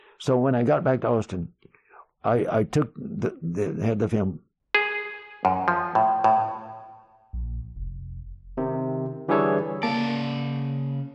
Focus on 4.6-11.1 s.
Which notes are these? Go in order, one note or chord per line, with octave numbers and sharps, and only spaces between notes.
G#4
F#2
F3
A2
A2
A#1
F1
C3 D#3
D3 E3 G3 G#4 A4 C#5
C#3 A#3 D5 A5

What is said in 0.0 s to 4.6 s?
So when I got back to Austin, I, I took the, the, had the film